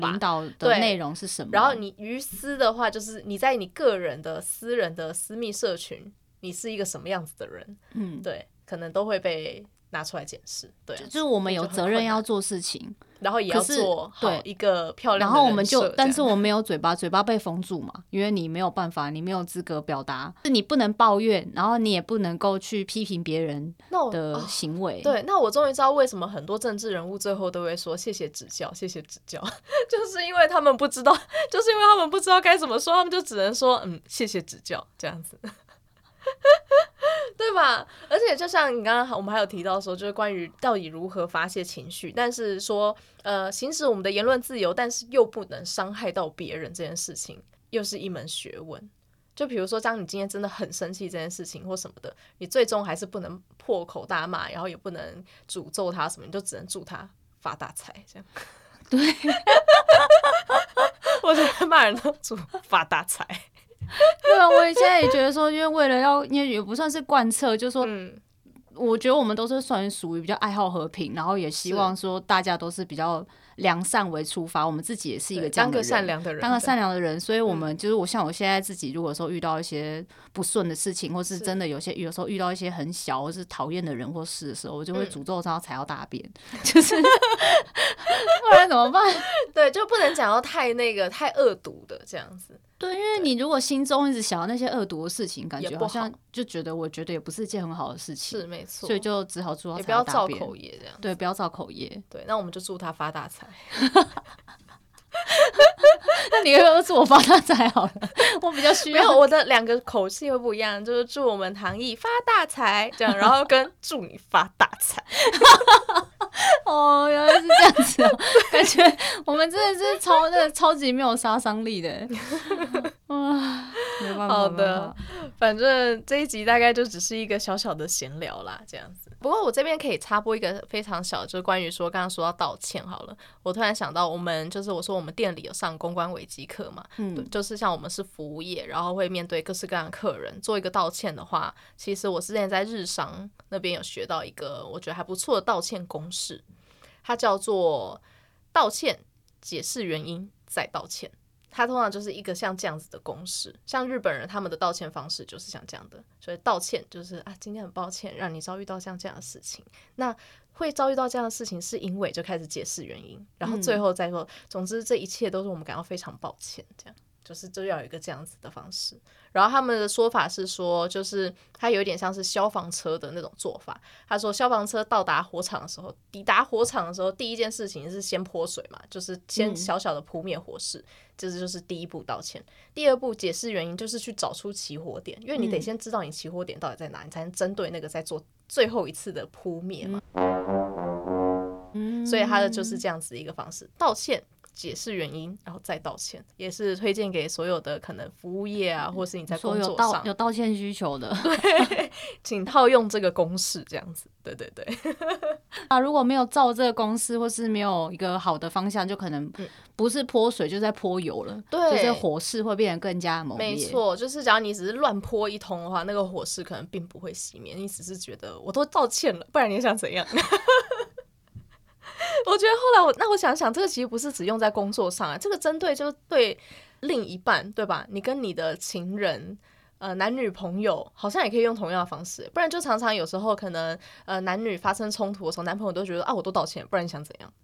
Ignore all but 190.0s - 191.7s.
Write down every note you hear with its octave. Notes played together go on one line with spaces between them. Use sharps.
F#2
G2
F2
F#2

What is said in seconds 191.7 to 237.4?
嗯、所以他的就是这样子的一个方式，道歉。解释原因，然后再道歉，也是推荐给所有的可能服务业啊，或是你在工作上有道，有道歉需求的， 对，请套用这个公式，这样子，对对对。啊，如果没有照这个公式，或是没有一个好的方向，就可能不是泼水，就在泼油了。对，就是火势会变得更加猛烈。没错，就是假如你只是乱泼一通的话，那个火势可能并不会熄灭。你只是觉得我都道歉了，不然你想怎样？我 我觉得后来我那我想想，这个其实不是只用在工作上啊，这个针对就是对另一半，对吧？你跟你的情人。呃，男女朋友好像也可以用同样的方式，不然就常常有时候可能呃男女发生冲突的时候，男朋友都觉得啊，我都道歉，不然你想怎样？